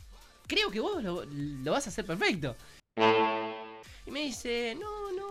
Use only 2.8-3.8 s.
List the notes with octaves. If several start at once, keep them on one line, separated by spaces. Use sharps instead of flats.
A2